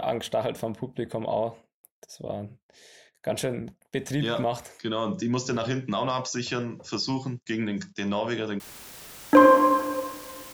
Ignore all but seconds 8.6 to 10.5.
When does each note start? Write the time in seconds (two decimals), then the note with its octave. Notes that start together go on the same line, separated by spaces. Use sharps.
9.33 D4 C5 C6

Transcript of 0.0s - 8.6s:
angestachelt vom Publikum auch. Das war ganz schön Betrieb ja, gemacht. Genau, und die musste nach hinten auch noch absichern, versuchen, gegen den, den Norweger, den